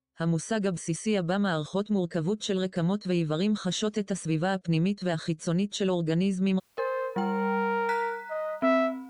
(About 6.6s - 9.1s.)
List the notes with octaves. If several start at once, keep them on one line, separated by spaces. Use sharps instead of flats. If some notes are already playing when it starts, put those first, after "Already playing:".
A#4 C5
G3 A#4 G5
A#5 F#6 B6
D#5
C4 E5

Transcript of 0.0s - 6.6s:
המושג הבסיסי הבא מערכות מורכבות של רקמות ואיברים חשות את הסביבה הפנימית והחיצונית של אורגניזמים